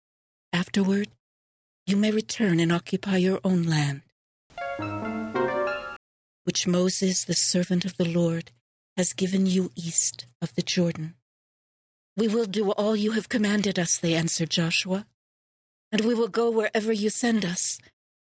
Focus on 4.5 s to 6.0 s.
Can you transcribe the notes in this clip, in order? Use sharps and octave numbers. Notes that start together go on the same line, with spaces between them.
C#5 F5
G#2 D#4 E6
A3 F5
C3 A#3 F#4 A#4 C5
D5
G#5 E6 F6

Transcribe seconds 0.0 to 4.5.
Afterward, you may return and occupy your own land,